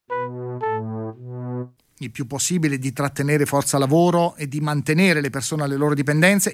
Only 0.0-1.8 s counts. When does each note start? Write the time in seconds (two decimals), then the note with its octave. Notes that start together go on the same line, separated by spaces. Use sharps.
0.10 B2 B4
0.62 A2 A4
1.14 B2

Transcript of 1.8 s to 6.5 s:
il più possibile di trattenere forza lavoro e di mantenere le persone alle loro dipendenze